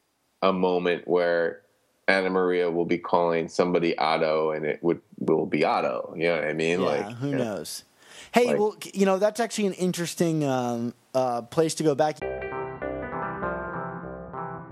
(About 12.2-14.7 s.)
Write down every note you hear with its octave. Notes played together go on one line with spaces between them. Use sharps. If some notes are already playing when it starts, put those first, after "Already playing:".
C2 G4
G4
C3 E3
C2 D4
B3
C3 E3
G3
C2 F3
C3 E3
C2
C3 E3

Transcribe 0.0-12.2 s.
a moment where Anna Maria will be calling somebody Otto, and it would will be Otto? You know what I mean? Yeah, like, who know, knows? Hey, Like- well, you know, that's actually an interesting um, uh, place to go back.